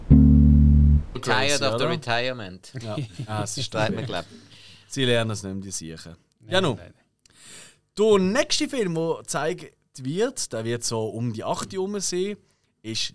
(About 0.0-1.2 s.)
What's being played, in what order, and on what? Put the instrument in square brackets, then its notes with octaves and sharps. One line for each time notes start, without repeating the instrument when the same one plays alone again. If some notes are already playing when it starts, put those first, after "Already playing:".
[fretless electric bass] D2 A3 C4